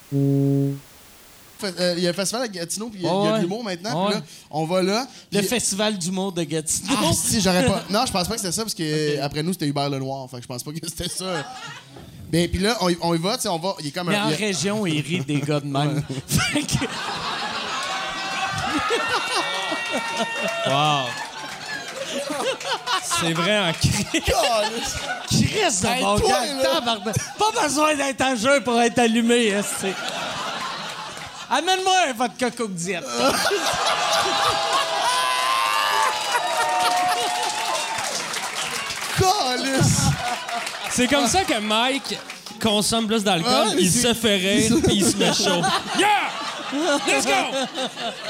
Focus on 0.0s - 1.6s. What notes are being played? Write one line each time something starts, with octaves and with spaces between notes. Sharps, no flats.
C#3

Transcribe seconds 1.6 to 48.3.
Euh, Il y a le festival de Gatineau, puis il y a, il y a Ouais, de l'humour maintenant. puis Ouais. là, on va là. Le puis- festival d'humour de Gatineau. Ah, si, j'aurais pas. Non, je pense pas que c'était ça, parce que euh, après nous, c'était Hubert Lenoir. Fait que je pense pas que c'était ça. Ben, puis là, on, y- on y va, tu sais, on va. Il est comme Mais un. en a- région, il rit des gars de même. Fait que- Wow. c'est vrai en cri. Chris de Hey, bon toi, gars. Pas besoin d'être en jeu pour être allumé, esti. Amène-moi un vodka Coke Diet. C'est comme ça que Mike consomme plus d'alcool, Ouais, il se fait rire puis il se met chaud. Yeah! Let's go!